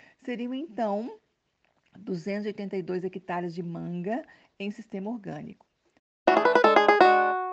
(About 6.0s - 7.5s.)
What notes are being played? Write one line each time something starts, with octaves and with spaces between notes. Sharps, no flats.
E3 A3 D4 F#4
G#4
B4
B4
G#3 D4 A4
G#4
G#4
G#3 D4 F#4